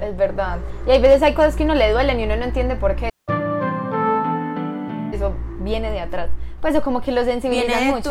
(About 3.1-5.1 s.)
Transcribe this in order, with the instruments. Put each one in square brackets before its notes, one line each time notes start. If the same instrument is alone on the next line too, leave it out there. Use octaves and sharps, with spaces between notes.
[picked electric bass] A2 E3 G3 D4 [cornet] D5
[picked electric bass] B2 G3 C4 [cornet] C5
[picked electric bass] E3 A3 C4 [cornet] A4
[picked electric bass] E3 B3 D4
E3 G3 B3 D4
B2 A3 D4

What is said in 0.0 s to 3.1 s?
Es verdad. Y hay veces hay cosas que uno le duelen y uno no entiende por qué